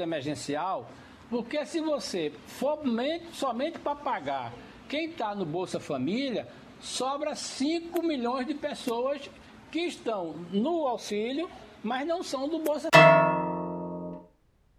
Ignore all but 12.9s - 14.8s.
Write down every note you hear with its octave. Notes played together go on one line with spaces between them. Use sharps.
F2 D#3 E5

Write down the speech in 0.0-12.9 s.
emergencial, porque se você for somente para pagar quem está no Bolsa Família, sobra 5 milhões de pessoas que estão no auxílio, mas não são do Bolsa